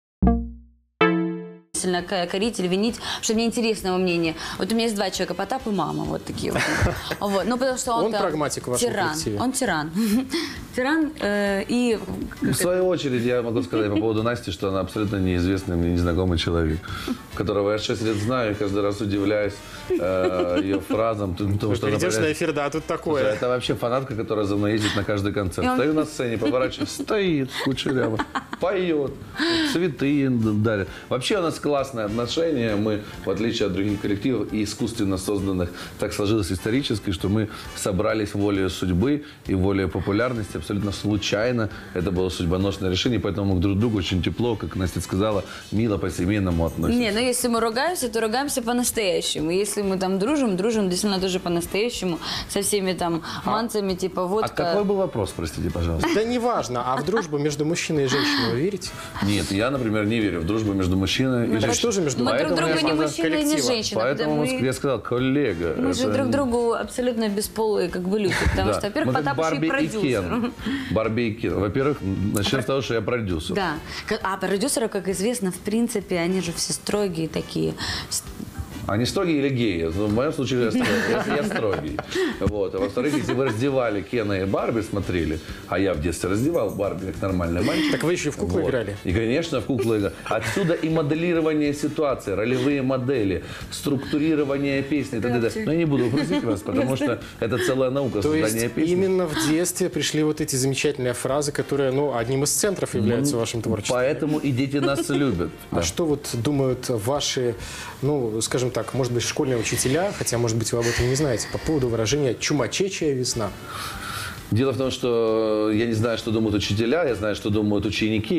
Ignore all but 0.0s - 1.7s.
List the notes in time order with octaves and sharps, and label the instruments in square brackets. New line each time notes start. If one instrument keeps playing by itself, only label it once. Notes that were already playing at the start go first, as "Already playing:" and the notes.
[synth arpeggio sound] B1 A#3
[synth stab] F3 E4 A4